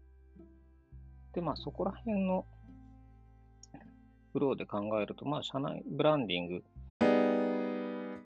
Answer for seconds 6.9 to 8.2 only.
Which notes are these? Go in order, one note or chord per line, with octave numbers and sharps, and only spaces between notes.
G3 B3 D#4 G#4